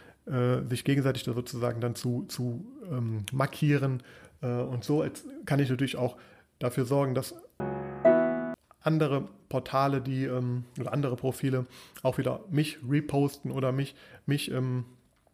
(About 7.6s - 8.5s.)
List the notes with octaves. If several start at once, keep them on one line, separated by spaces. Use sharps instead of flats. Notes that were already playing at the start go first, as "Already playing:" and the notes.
Already playing: C#2 C#3 F#3
E3 B3 F#4 E5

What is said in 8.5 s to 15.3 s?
andere Portale, die ähm, oder andere Profile auch wieder mich reposten oder mich mich ähm,